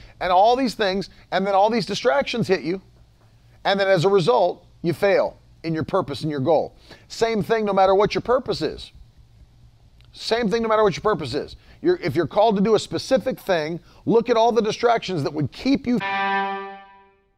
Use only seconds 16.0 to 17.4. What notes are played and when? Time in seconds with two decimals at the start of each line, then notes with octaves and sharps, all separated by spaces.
16.01 G3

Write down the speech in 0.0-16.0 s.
and all these things. And then all these distractions hit you, and then as a result, you fail in your purpose and your goal. Same thing, no matter what your purpose is. Same thing, no matter what your purpose is. You're, if you're called to do a specific thing, look at all the distractions that would keep you